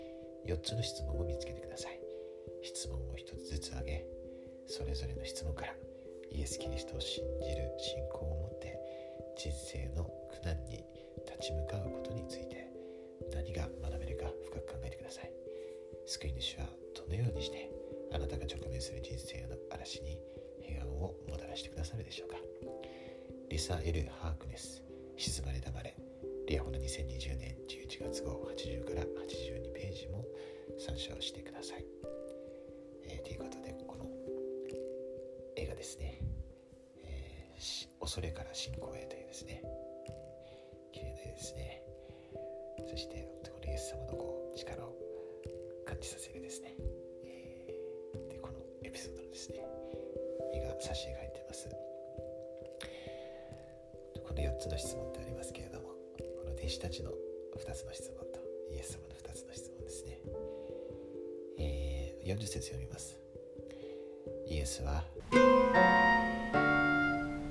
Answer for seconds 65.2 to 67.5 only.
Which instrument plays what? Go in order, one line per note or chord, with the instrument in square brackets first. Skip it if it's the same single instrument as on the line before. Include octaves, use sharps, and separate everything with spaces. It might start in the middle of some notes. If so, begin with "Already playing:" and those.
[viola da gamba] A3 [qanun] B3 B4 C5 [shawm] C6
[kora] F#3 F4 [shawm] A#5
[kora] D3 F#4 [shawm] F5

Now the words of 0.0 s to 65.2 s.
み4つの質問を見つけてください。質問を1つずつ挙げ それぞれの質問からイエス・キリストを信じる信仰を持って人生の苦難に立ち向かうことについて何が学べるか深く考えてください。救い主はどのようにしてあなたが直面する人生の嵐に平安をもたらしてくださるでしょうか。リサ・エル・ハークネス沈まれ黙れ。リアホの2020年11月号80から82ページも 参照してください、えー、ということでこの映画ですね、恐れから信仰へというですね。綺麗な絵ですね。そしてこのイエス様のこう力を感じさせるですね、えー、でこのエピソードのですね絵が差し描いてます。この4つの質問ってありますけれどもこの弟子たちの 2つの質問とイエス様の2つの質問ですね、えー、40節読みます。イエスは